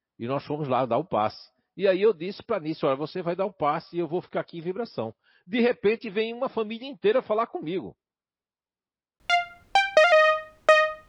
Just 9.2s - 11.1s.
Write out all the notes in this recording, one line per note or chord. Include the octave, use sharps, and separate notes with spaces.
F5
G5
D#5
F5
D#5
D#5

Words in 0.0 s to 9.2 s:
e nós fomos lá dar o passe. E aí eu disse para Anice, olha, você vai dar o passe e eu vou ficar aqui em vibração. De repente vem uma família inteira falar comigo.